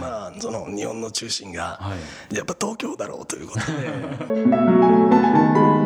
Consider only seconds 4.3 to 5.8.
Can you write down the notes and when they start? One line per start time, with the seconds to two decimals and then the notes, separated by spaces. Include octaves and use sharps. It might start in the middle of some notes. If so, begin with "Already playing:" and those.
Already playing: A3 C#5
4.45 B2
4.52 E5
4.67 F#3
4.82 G#5
4.89 A3
5.11 B3 A5
5.23 G#5
5.33 D#3 A5
5.55 G#3 B5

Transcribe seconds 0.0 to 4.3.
まあ、その日本の中心がは、やっぱ東京だろうということで、